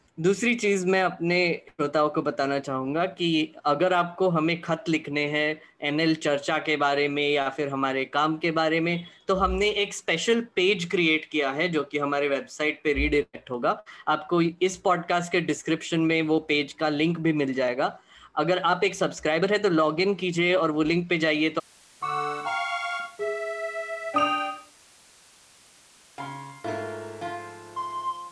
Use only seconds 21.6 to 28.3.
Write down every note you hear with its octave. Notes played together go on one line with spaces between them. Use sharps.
D3 F#5 C#6 D6 E6
F5 G5 A#5 C#6 F6
G#4 E5
D4 G5 D#6 F7
C#3 F5 C6
G#2 A3 E4 F4 A#4
F3 F4
C6